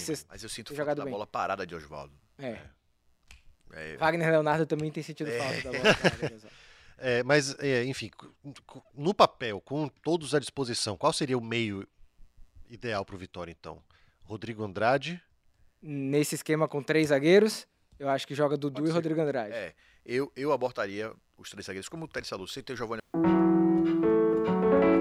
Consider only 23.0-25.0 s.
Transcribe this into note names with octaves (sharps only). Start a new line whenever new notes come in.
E3
F#3
E3
A3
A3
F#3
A3
C#4
E4